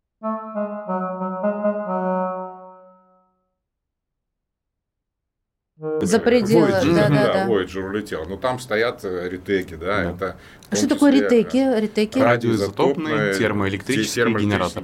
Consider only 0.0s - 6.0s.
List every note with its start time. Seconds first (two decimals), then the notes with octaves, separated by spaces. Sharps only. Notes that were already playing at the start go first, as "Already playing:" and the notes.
0.24 A3
0.56 G#3
0.89 F#3
1.21 F#3
1.43 G#3
1.64 G#3
1.86 F#3
5.79 D#3